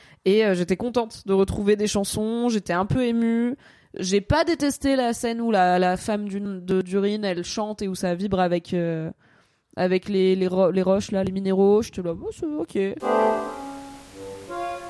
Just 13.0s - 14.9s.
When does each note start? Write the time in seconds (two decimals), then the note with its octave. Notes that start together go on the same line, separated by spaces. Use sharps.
13.02 A3 B3 D4 G4 G#4 C5
13.44 C#4
14.08 G2
14.49 F4 C#5 F5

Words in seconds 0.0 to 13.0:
Et euh, j'étais contente de retrouver des chansons. J'étais un peu émue. J'ai pas détesté la scène où la, la femme d'une- de d'urine elle chante et où ça vibre avec euh, avec les les, ro- les roches là, les minéraux. J'étais là, oh, c'est ok,